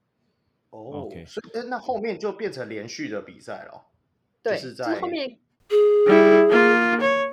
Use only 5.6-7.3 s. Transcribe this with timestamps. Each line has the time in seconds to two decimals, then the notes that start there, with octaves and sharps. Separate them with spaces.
5.71 G#4
6.06 G3 E4
6.49 A#3 F4
7.01 C#5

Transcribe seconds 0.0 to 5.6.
哦以那后面就变成连续的比赛了。对，就是在就是后面